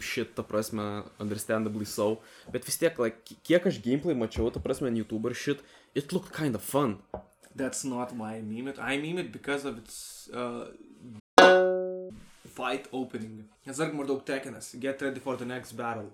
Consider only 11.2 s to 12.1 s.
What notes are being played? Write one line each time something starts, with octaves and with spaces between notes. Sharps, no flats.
F#3